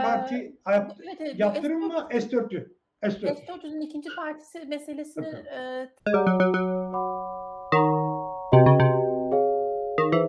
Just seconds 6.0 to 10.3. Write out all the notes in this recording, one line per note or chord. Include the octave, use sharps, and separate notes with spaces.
G#3
G3 C#5 F#5 A#5 D6
F#3
F#3
F#3
C#5 F#5 B5 D6
D#3 C#5 F#5 A#5 C#6
C3 F#4 B4 D#5 G5
C#3
C3
G#4 C#5 F5
D#3
E3 E4 G#4 C5 E5